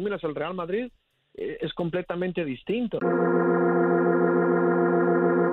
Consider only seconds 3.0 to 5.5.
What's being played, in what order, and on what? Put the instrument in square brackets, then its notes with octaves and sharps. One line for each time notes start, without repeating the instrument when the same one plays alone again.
[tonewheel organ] F3 B3 C4 F4 G#4 A#4